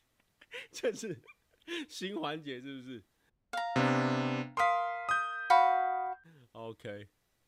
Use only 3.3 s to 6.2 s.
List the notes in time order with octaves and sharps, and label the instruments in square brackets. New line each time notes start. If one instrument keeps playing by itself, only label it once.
[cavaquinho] F5 A#5
[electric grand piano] C3 B3 D4
[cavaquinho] A#4 F5 [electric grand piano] C6 D#6 B6
[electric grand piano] D#6 G6
[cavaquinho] F#4 F5 B5